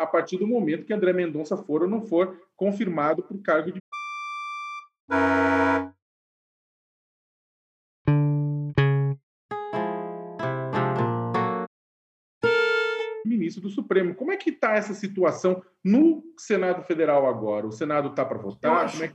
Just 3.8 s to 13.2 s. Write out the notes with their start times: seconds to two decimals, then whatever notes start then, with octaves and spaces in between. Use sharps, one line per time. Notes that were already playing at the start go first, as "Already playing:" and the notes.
3.93 D6
5.11 F#2 E4 A#4 B4
8.07 D3
8.78 C#3
9.51 G#4
9.73 F3 G#3 E4
10.39 C3 E4
10.73 C3 F3 G#3 D4
10.96 A#2 D4
11.34 F#3 A#3 F#4 A4
12.43 A4 A#4 F6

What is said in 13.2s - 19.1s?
ministro do Supremo. Como é que está essa situação no Senado Federal agora? O Senado está para votar? Eu acho é que...